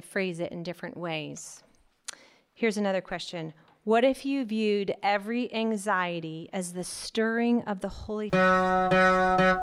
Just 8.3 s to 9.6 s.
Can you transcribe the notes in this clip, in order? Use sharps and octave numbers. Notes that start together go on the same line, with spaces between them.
F#3
F#3
F#3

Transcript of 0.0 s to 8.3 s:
phrase it in different ways. Here's another question What if you viewed every anxiety as the stirring of the Holy